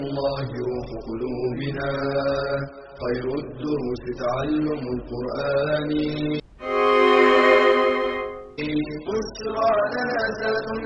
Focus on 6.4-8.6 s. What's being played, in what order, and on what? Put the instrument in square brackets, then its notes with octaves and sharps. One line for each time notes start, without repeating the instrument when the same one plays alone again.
[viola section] C4 F#4 G#4 D#5 C6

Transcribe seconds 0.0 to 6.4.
الله روح قلوبنا خير الدروس تعلم القرآن.